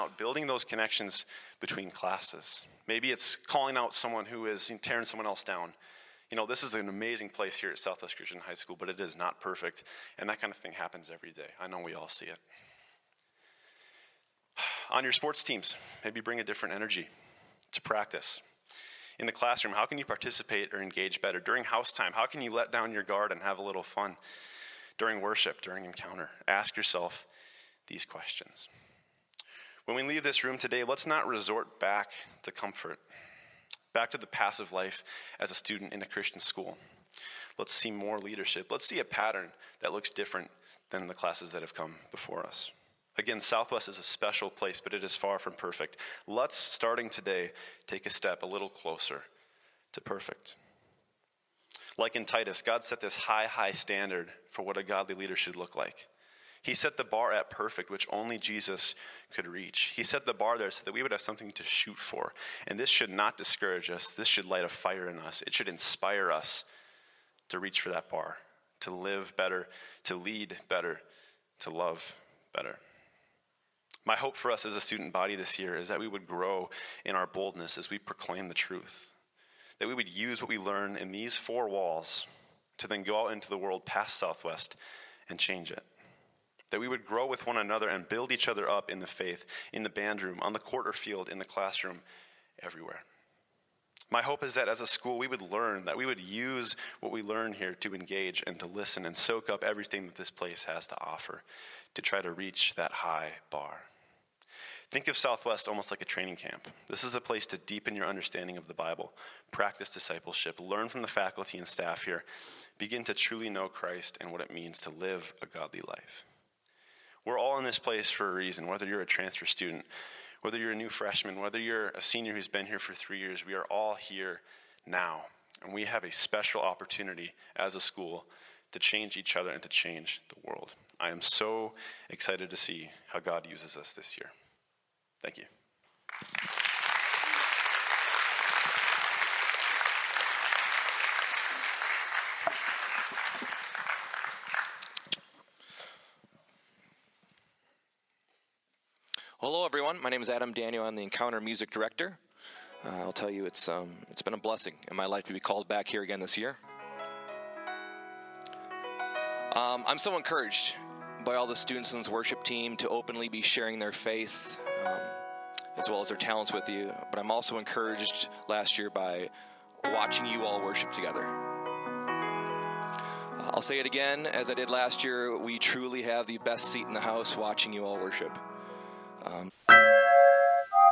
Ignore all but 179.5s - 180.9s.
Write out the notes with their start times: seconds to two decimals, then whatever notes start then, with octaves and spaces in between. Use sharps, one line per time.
179.69 C#5 F5 E6 G6 B6
180.73 F5 G5 D#6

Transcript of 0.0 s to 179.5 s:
out, building those connections between classes. Maybe it's calling out someone who is tearing someone else down. You know, this is an amazing place here at Southwest Christian High School, but it is not perfect. And that kind of thing happens every day. I know we all see it. On your sports teams, maybe bring a different energy to practice. In the classroom, how can you participate or engage better? During house time, how can you let down your guard and have a little fun? During worship, during encounter, ask yourself these questions. When we leave this room today, let's not resort back to comfort, back to the passive life as a student in a Christian school. Let's see more leadership. Let's see a pattern that looks different than the classes that have come before us. Again, Southwest is a special place, but it is far from perfect. Let's, starting today, take a step a little closer to perfect. Like in Titus, God set this high, high standard for what a godly leader should look like. He set the bar at perfect, which only Jesus could reach. He set the bar there so that we would have something to shoot for. And this should not discourage us. This should light a fire in us. It should inspire us to reach for that bar, to live better, to lead better, to love better. My hope for us as a student body this year is that we would grow in our boldness as we proclaim the truth, that we would use what we learn in these four walls to then go out into the world past Southwest and change it. That we would grow with one another and build each other up in the faith, in the band room, on the quarter field, in the classroom, everywhere. My hope is that as a school, we would learn, that we would use what we learn here to engage and to listen and soak up everything that this place has to offer to try to reach that high bar. Think of Southwest almost like a training camp. This is a place to deepen your understanding of the Bible, practice discipleship, learn from the faculty and staff here, begin to truly know Christ and what it means to live a godly life. We're all in this place for a reason, whether you're a transfer student, whether you're a new freshman, whether you're a senior who's been here for three years, we are all here now. And we have a special opportunity as a school to change each other and to change the world. I am so excited to see how God uses us this year. Thank you. Hello, everyone. My name is Adam Daniel. I'm the Encounter Music Director. Uh, I'll tell you, it's um, it's been a blessing in my life to be called back here again this year. Um, I'm so encouraged by all the students in this worship team to openly be sharing their faith um, as well as their talents with you. But I'm also encouraged last year by watching you all worship together. Uh, I'll say it again, as I did last year, we truly have the best seat in the house watching you all worship. Um,